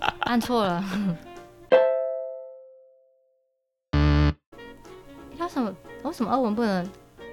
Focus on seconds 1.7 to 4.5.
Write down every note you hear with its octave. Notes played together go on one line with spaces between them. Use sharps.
C5 E5 A5
D2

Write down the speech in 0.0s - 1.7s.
按错了。